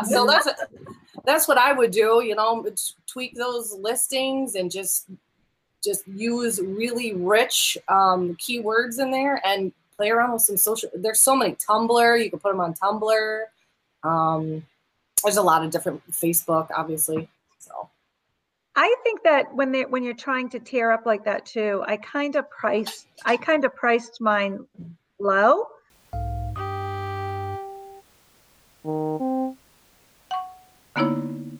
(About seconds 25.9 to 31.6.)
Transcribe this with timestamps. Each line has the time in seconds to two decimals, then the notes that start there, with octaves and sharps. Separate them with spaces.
26.13 B1 G#2 F5
26.56 G2 G4 D#6
28.85 D#3
29.20 C4
30.31 F#5 C#6
30.96 D3 A#3 B3 D#4 E4 C#5